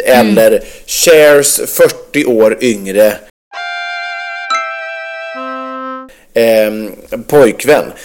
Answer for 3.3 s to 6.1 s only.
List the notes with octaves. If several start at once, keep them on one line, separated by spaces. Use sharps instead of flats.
F5 G5
E5 E6 C7
C4